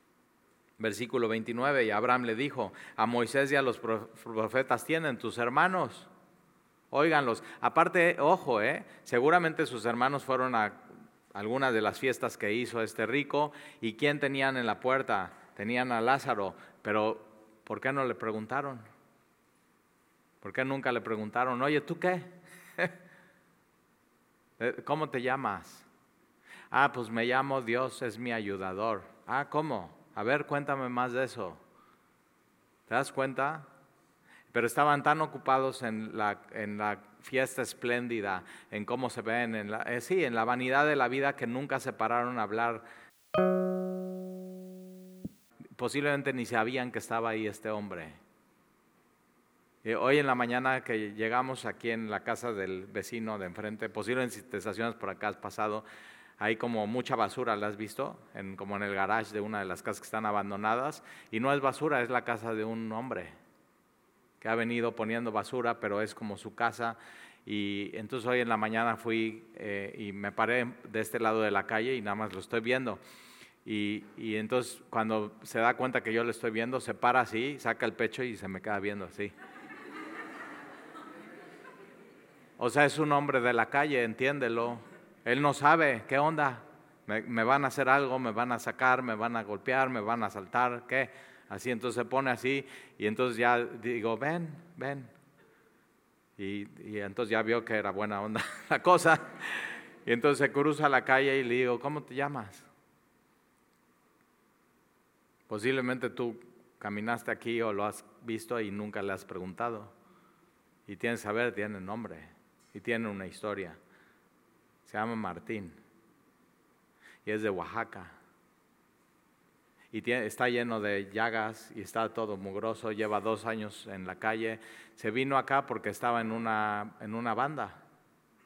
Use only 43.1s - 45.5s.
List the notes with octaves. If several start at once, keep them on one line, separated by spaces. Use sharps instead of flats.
F#3 D#5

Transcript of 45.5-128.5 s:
Posiblemente ni sabían que estaba ahí este hombre. Y hoy en la mañana que llegamos aquí en la casa del vecino de enfrente, posiblemente si te estacionas por acá has pasado, hay como mucha basura, ¿la has visto? En, como en el garage de una de las casas que están abandonadas. Y no es basura, es la casa de un hombre que ha venido poniendo basura, pero es como su casa. Y entonces hoy en la mañana fui eh, y me paré de este lado de la calle y nada más lo estoy viendo. Y, y, entonces cuando se da cuenta que yo lo estoy viendo, se para así, saca el pecho y se me queda viendo así. O sea, es un hombre de la calle, entiéndelo. Él no sabe qué onda. Me, van a hacer algo, me van a sacar, me van a golpear, me van a asaltar, ¿qué? Así entonces se pone así y entonces ya digo, ven, ven. Y, y entonces ya vio que era buena onda la cosa. Y entonces se cruza la calle y le digo, ¿cómo te llamas? Posiblemente tú caminaste aquí o lo has visto y nunca le has preguntado. Y tienes que saber, tiene nombre y tiene una historia se llama Martín y es de Oaxaca. Y está lleno de llagas y está todo mugroso, lleva dos años en la calle. Se vino acá porque estaba en una, en una banda